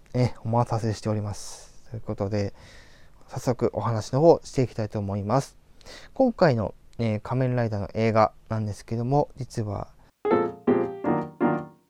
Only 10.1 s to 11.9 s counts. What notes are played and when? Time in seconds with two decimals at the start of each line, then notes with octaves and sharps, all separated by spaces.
10.25 G#4
10.31 A#2 F3 G#3 C4 A4
10.67 A#2 F3 G#3 C4 G4
11.04 D#3 F#3 A#3 D4 F4
11.41 D#3 F#3 A#3 D4 F4